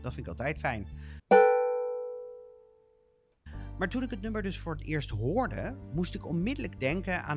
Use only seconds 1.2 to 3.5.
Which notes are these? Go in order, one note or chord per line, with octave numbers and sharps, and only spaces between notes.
A4 B4 G5